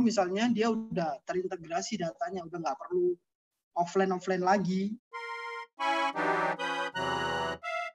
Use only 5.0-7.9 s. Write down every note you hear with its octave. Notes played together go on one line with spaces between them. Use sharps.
A#4 C6
C#4 E4 G#5 B5 C#6
E3 F#3 D4 D#4 G4
F3 C#4 B4 B5 D#6 G6
E2 C3 E3 F#3 A#5 F#6
E5 F5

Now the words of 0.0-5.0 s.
misalnya dia udah terintegrasi datanya udah nggak perlu offline offline lagi.